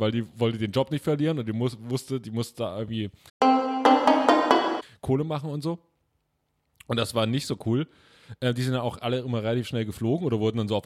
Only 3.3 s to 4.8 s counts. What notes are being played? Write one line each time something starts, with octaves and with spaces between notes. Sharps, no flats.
C4
C4 D4
C#4 D#4
D#4 F4
E4 F#4